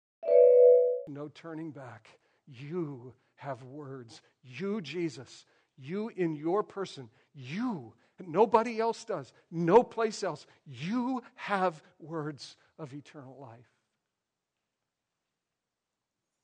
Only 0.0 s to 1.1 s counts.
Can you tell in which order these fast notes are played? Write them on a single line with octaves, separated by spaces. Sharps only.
E5 D5 B4 C#5